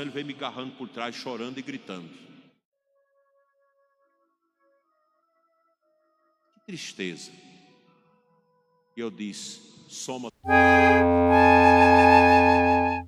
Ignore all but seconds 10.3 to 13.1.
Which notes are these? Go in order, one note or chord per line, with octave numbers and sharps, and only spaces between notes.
F2 G#4 G5
G#5 A5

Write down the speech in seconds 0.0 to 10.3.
ele vem me agarrando por trás, chorando e gritando. Que tristeza. E eu disse: soma